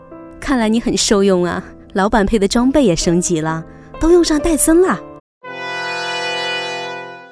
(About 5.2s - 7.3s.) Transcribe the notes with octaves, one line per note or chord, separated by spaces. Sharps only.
C3 F3 B4